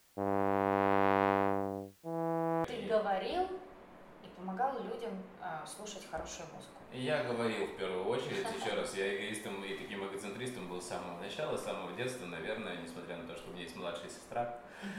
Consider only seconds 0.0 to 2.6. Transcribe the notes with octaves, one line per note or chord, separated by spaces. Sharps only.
G2
E3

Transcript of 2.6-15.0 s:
Ты и... говорил и помогал людям э, слушать хорошую музыку. Я говорил в первую очередь, еще раз, я эгоистом и таким эгоцентристом был с самого начала, с самого детства, наверное, несмотря на то, что у меня есть младшая сестра,